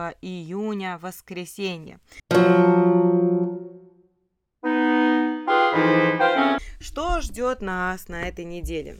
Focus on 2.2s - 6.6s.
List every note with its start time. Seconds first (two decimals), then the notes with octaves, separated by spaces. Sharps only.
2.31 F3 F#3
4.64 B3 D#4
5.48 F4 G4 G#4 B4 F5 C6
5.73 F2 G#2 E3 F3 D#4 E4
6.20 F4 B4 C5 F5 G5
6.36 C#3 A3 C4 C#4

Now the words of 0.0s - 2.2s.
июня, воскресенье.